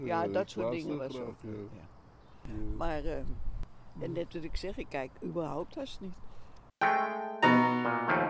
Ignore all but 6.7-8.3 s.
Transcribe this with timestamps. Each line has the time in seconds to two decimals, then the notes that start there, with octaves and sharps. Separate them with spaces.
6.81 G#3 A3 G5
7.43 B2 D#4 A#5
7.85 A#2
8.08 D#2 F3 A3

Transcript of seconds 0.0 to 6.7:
Ja, Eh, dat soort dingen was ook leuk, ja. ja. Maar, eh, en net wat ik zeg, ik kijk überhaupt haast niet.